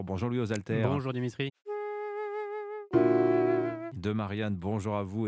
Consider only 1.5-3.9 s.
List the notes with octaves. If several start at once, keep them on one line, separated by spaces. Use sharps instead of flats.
G#4
A#2 D3 E4 F#4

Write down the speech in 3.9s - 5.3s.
De Marianne, bonjour à vous.